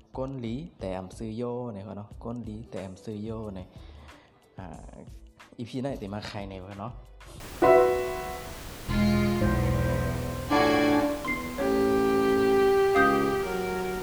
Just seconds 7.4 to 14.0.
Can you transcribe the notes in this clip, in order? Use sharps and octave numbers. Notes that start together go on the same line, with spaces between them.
F#4 B4 E5 C6
E1 G#3 F4
B1 E2 G#2 C5
A2 D4 F4 F#4 D5 G#5
E2 C6 C7
A1 G4 C#5
C#2 F5 D#6 G6
F#3 A#4